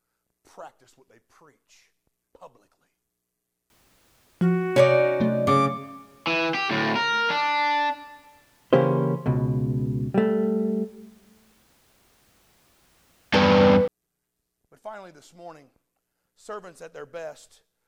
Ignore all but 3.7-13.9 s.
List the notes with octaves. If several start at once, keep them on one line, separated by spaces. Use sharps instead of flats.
F3 F#4
C3 C#4 D#4 C#5 D5
C3 F#3 A3
C#3 D6
E3
G4
D2 A2
A#4
D4
C#3 E3 A#3 C#4 G4 C5
C#2 B2
G3 A3
E2 G2 B4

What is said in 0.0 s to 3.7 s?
practice what they preach publicly.